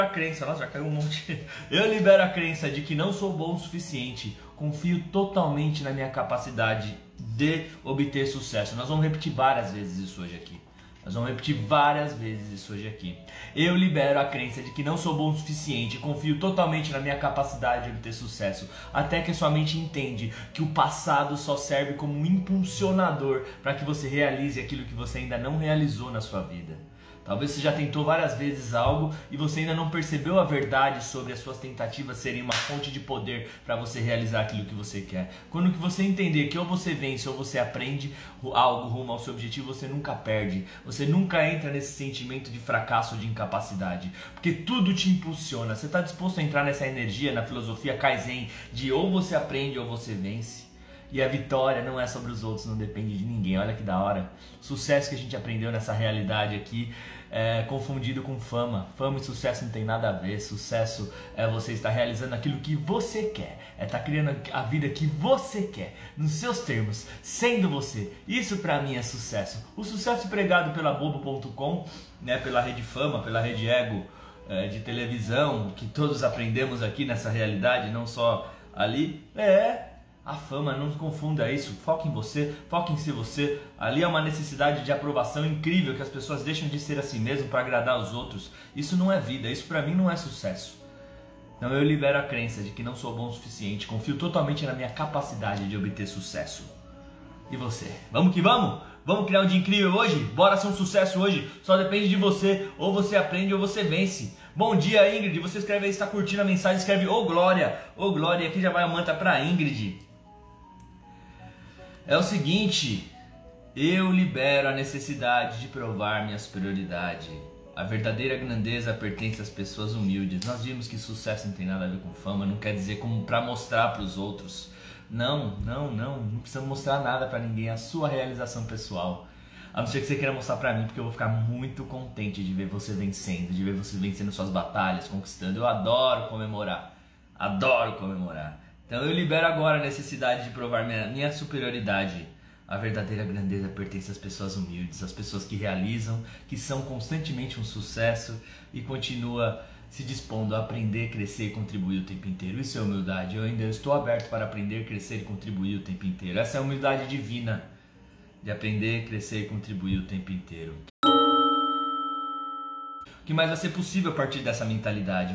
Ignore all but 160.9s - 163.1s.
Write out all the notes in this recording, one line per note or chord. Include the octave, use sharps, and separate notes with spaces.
C#4 D4 A#4 E6 G7